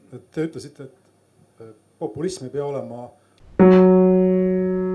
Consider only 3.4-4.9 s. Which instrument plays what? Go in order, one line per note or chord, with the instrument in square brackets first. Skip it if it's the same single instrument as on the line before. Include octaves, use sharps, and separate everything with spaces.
[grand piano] F#3